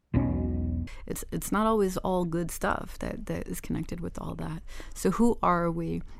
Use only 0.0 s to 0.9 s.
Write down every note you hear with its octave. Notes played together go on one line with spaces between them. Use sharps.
E1 B1 B2 C#4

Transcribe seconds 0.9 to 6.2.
it's it's not always all good stuff that, that is connected with all that. So who are we